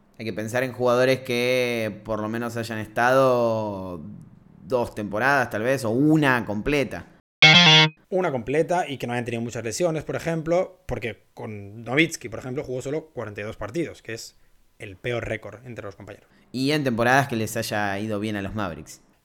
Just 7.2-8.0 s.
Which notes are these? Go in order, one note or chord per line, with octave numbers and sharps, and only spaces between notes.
D#3
F3
D#3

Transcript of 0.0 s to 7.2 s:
Hay que pensar en jugadores que por lo menos hayan estado dos temporadas tal vez, o una completa.